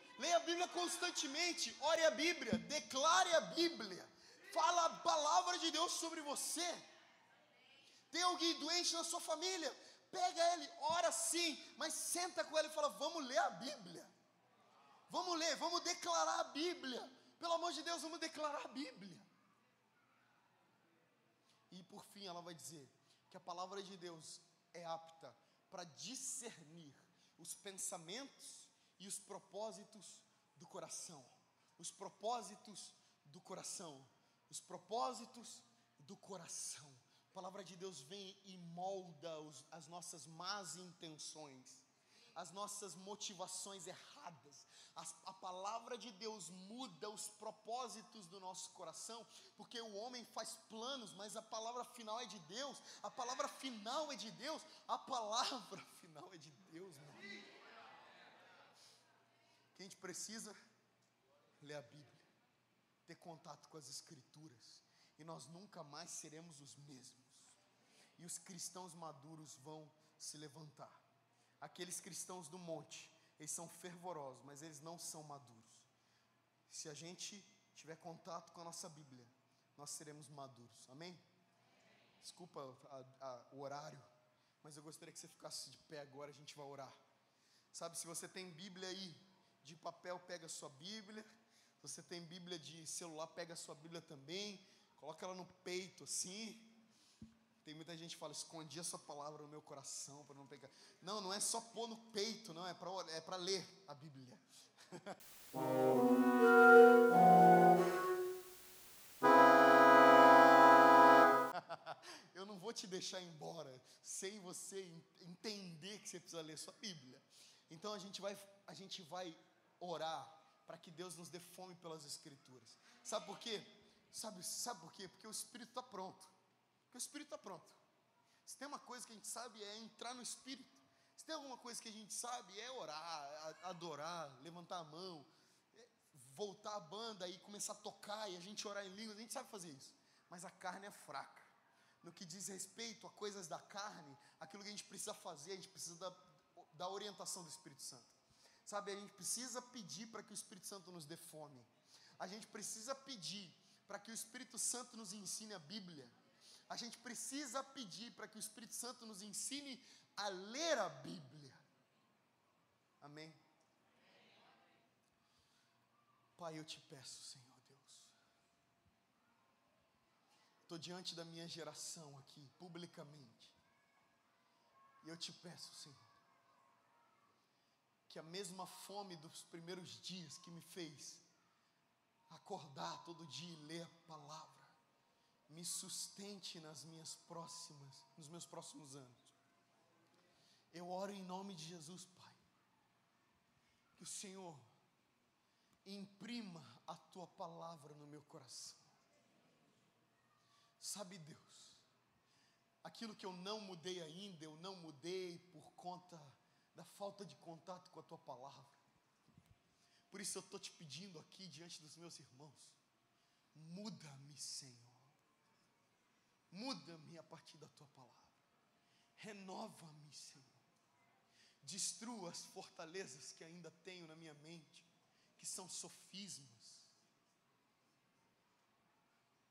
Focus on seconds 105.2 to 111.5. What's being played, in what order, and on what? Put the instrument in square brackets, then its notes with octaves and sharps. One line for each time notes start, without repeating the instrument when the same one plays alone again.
[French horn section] C3 D#3
[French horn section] B3 F#4 [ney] C4
[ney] A#4
[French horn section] D#2 F3 [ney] F#5
[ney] F#4
[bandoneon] C#3 C4 E4 G#4 B4